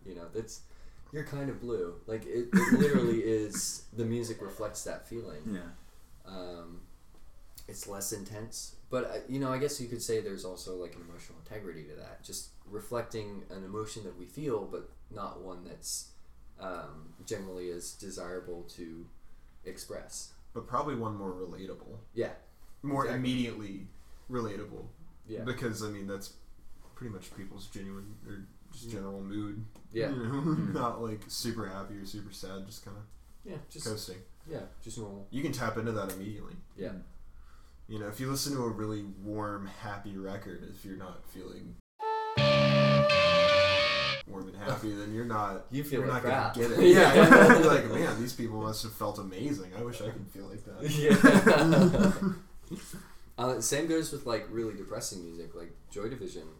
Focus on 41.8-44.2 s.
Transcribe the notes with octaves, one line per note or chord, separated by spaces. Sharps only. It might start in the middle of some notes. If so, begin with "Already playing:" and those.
A4
C#2 D5
D5
F2 C5
D4 B4
C#5 D#5